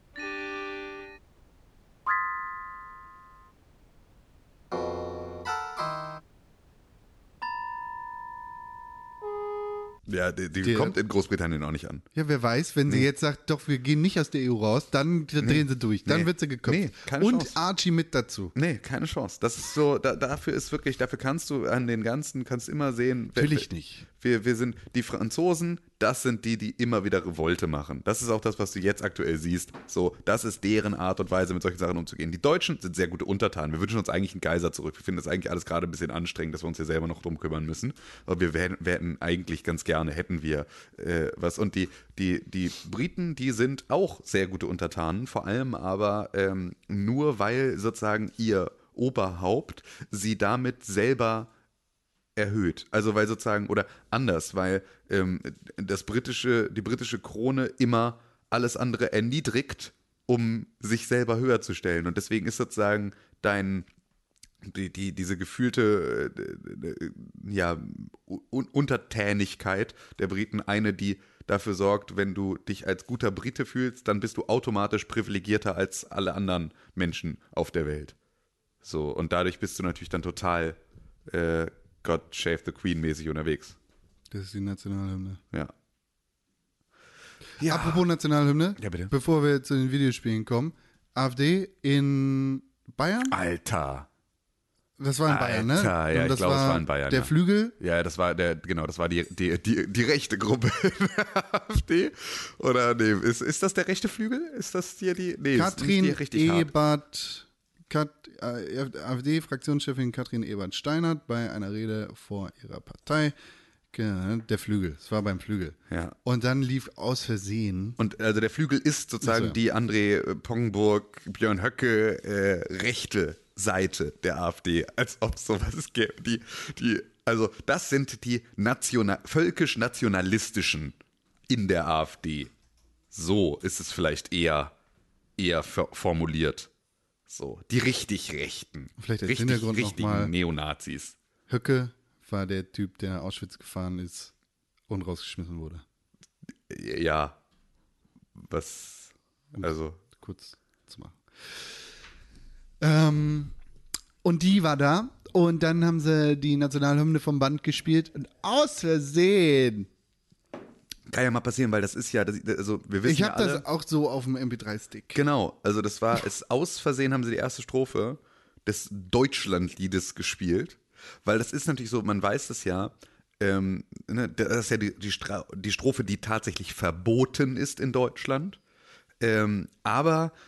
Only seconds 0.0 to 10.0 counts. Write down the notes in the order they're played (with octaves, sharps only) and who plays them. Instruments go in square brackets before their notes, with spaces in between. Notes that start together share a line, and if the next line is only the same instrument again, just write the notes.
[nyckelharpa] D4 G4 [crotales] A6 A#6 D#7
[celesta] C6 D#6 F6 G#6 A6 B6
[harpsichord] F2 B2
A4 A#4 F#5 A5 B5
D#3 D#4 E4 C6 D6
[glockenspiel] A#5 B5 A6
[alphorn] G#4